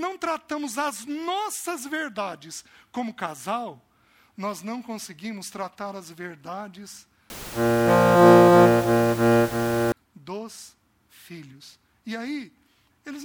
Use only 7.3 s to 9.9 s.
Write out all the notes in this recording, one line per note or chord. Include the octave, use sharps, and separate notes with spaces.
A#2
F3
A#2
A#2
A#2
A#2
A#2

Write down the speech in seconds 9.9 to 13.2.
dos filhos. E aí, eles